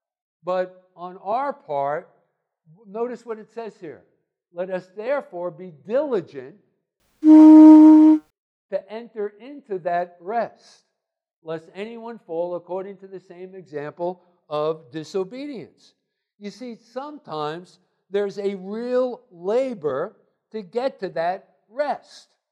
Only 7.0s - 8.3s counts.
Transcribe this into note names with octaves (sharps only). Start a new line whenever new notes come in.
D#4